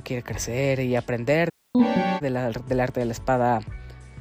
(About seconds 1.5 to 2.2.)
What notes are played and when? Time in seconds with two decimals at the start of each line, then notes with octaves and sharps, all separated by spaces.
1.75 B3
1.79 A#3 D4 G4 C#5 G5
1.96 F#3